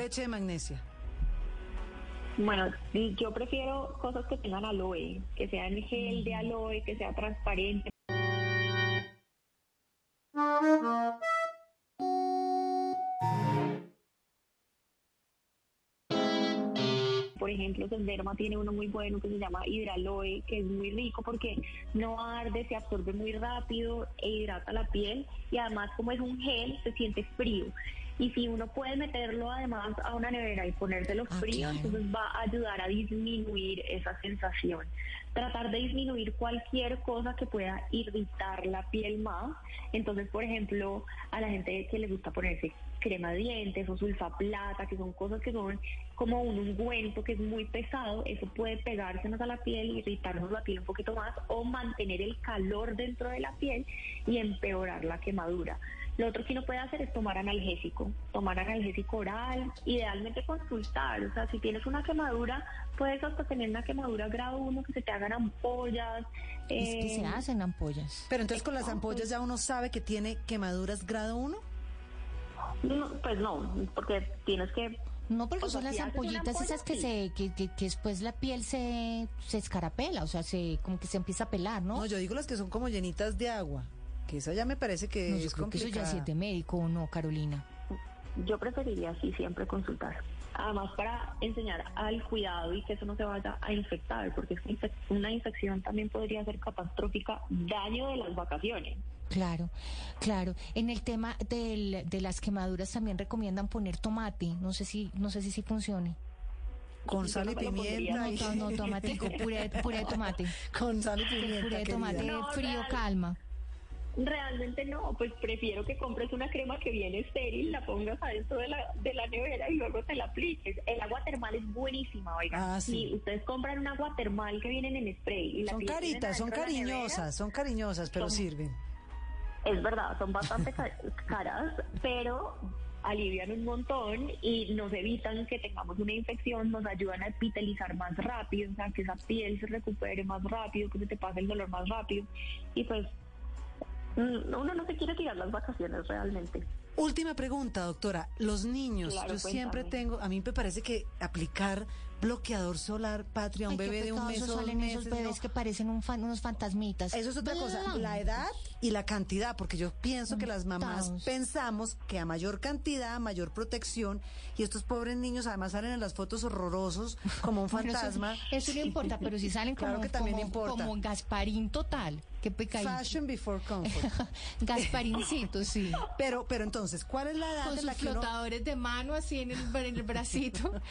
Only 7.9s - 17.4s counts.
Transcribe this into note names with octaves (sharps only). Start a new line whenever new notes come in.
A2 G3 F#4 G5 A#6
D4
D#4
A#3
E5
C#4 F#4 F#5
A#2 D3 D#3 F3 G#3 F4 A#5
G#3 A3 C4 E4
G4 E5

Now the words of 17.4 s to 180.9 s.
Por ejemplo, Senderma tiene uno muy bueno que se llama hidraloe, que es muy rico porque no arde, se absorbe muy rápido e hidrata la piel. Y además, como es un gel, se siente frío. Y si uno puede meterlo además a una nevera y ponérselo Ah, frío, claro. entonces va a ayudar a disminuir esa sensación. Tratar de disminuir cualquier cosa que pueda irritar la piel más. Entonces, por ejemplo, a la gente que le gusta ponerse crema de dientes o sulfaplata, que son cosas que son como un ungüento que es muy pesado, eso puede pegársenos a la piel, irritarnos la piel un poquito más o mantener el calor dentro de la piel y empeorar la quemadura. Lo otro que uno puede hacer es tomar analgésico, tomar analgésico oral, idealmente consultar, o sea, si tienes una quemadura, puedes hasta tener una quemadura grado 1 que se te hagan ampollas. Es que eh, se hacen ampollas. Pero entonces con las ampollas ya uno sabe que tiene quemaduras grado 1. no, pues no, porque tienes que No, porque O sea, son las si ampollitas esas que se que, que, que después la piel se, se escarapela, o sea, se como que se empieza a pelar, ¿no? No, yo digo las que son como llenitas de agua. Que esa ya me parece que No, yo es creo que eso ya complicada. sí es de médico o no, Carolina. Yo preferiría así siempre consultar. Además para enseñar al cuidado y que eso no se vaya a infectar, porque es que infec- una infección también podría ser catastrófica, daño de las vacaciones. Claro, claro. En el tema del, de las quemaduras también recomiendan poner tomate. No sé si no sé si sí funcione. Con sal y pimienta. No, no, tomatico, puré, puré de tomate. Con sal y pimienta. Puré de tomate querida. Frío calma. Realmente no, pues prefiero que compres una crema que viene estéril, la pongas adentro de la, de la nevera y luego te la apliques. El agua termal es buenísima, oiga. Ah, sí. Si ustedes compran un agua termal que vienen en spray y la Son caritas, son nevera, cariñosas, son cariñosas, pero Son- sirven. Es verdad, son bastante ca- caras, pero alivian un montón y nos evitan que tengamos una infección, nos ayudan a epitelizar más rápido, o sea, que esa piel se recupere más rápido, que se te pase el dolor más rápido. Y pues uno no se quiere tirar las vacaciones realmente. Última pregunta, doctora. Los niños, Claro, yo siempre cuéntame. tengo, a mí me parece que aplicar bloqueador solar, patria, un bebé de un mes salen esos bebés no. que parecen un fan- unos fantasmitas. Eso es otra cosa, la edad y la cantidad, porque yo pienso que las mamás pensamos que a mayor cantidad, mayor protección, y estos pobres niños además salen en las fotos horrorosos como un Bueno, eso- fantasma. Eso, no importa, pero si salen como, Claro que también como, importa. como Gasparín total. Qué pecadito. Fashion before comfort. Gasparincito, sí. Pero, pero entonces, ¿cuál es la edad Con en sus la que uno... flotadores de mano así en el, en el bracito,